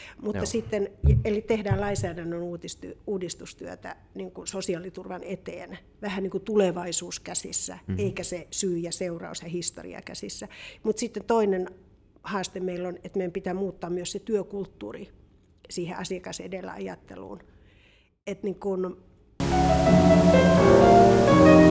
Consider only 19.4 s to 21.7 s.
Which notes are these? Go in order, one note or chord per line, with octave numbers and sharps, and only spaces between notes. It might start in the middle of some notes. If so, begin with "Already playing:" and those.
Already playing: C#2 C#3 F3
F#5
E5
F2 D3 F#3 E5
E5
C5
C2 A#2 G3 C#5
F5
F2 C3 D#3 C#5
D#5